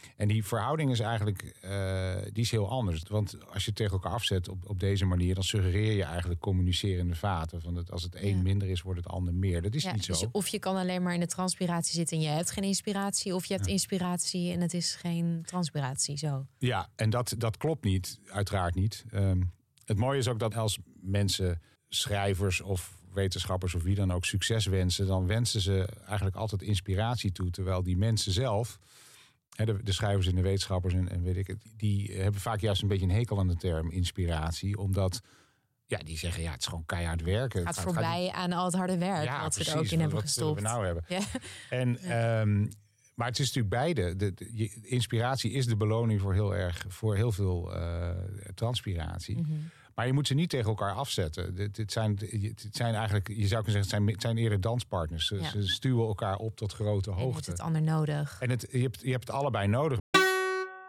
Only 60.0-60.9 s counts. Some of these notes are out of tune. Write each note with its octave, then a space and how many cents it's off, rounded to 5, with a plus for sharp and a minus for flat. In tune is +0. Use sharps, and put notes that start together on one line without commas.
F#4 +30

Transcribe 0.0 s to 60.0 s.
En die verhouding is eigenlijk eh, die is heel anders. Want als je het tegen elkaar afzet op, op deze manier... dan suggereer je eigenlijk communicerende vaten. Van het, als het een Ja. minder is, wordt het ander meer. Dat is Ja, niet zo. dus je- of je kan alleen maar in de transpiratie zitten en je hebt geen inspiratie. Of je hebt inspiratie en het is geen transpiratie. Zo. Ja, en dat, dat klopt niet, uiteraard niet. Ehm, het mooie is ook dat als mensen, schrijvers of wetenschappers of wie dan ook succes wensen, dan wensen ze eigenlijk altijd inspiratie toe. Terwijl die mensen zelf, de, schrijvers en de wetenschappers en, weet ik het, die hebben vaak juist een beetje een hekel aan de term inspiratie. Omdat ja, die zeggen, ja, het is gewoon keihard werken. Gaat Het voorbij aan al het harde werk Ja, wat we er ook in hebben Wat gestopt. we nou hebben? Ja. En, ehm, maar het is natuurlijk beide. De, de- je- inspiratie is de beloning voor heel erg voor heel veel eh, transpiratie. Mhm. Maar je moet ze niet tegen elkaar afzetten. Dit, dit zijn, het zijn eigenlijk, je zou kunnen zeggen, het zijn, het zijn eerder danspartners. Ze, Ja. ze stuwen elkaar op tot grote En heeft hoogte. het ander nodig. En het, je, hebt, je hebt het allebei nodig.